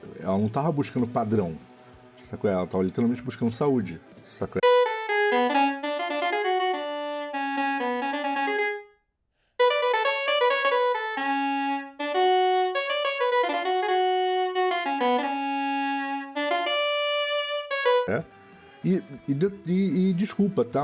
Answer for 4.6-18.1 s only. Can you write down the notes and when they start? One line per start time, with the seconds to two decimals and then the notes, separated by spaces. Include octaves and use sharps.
4.63 B4
4.86 A4
5.09 G#4
5.32 B3
5.49 D4
5.54 C#4
5.84 D4
5.99 F4
6.10 D4
6.22 F4
6.32 G#4
6.44 F#4
6.60 F#4
6.73 D4
7.34 C#4
7.57 C#4
7.80 B3
8.02 C#4
8.13 D4
8.24 C#4
8.36 C#4
8.47 G#4
8.58 G#4
9.60 B4
9.70 D5
9.82 B4
9.94 A4
10.05 C#5
10.28 D5
10.41 B4
10.50 C#5
10.65 C#5
10.72 B4
10.94 A4
11.17 C#4
12.00 D4
12.14 F#4
12.75 C#5
12.89 D5
13.05 C#5
13.20 B4
13.32 B4
13.43 F4
13.49 D4
13.54 F4
13.65 F#4
13.82 G#4
13.88 F#4
14.55 F#4
14.71 F4
14.86 C#4
15.01 B3
15.18 D4
15.23 C#4
16.36 D4
16.51 F4
16.66 D5
17.71 C#5
17.85 B4